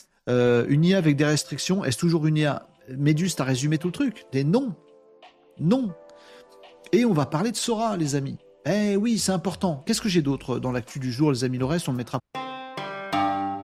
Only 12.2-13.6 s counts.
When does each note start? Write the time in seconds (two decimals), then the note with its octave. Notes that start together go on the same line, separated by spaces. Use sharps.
12.35 C4
12.77 G3
13.12 G2